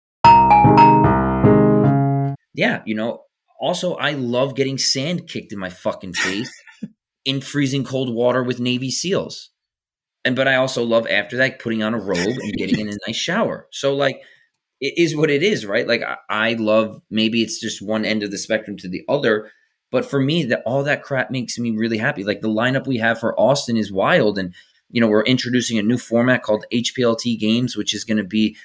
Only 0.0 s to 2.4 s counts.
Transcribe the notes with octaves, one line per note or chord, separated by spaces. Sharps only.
C2 A#5
G#5
C3 D#3 G#3
A#5
C2
C3 D#3 G#3
C#3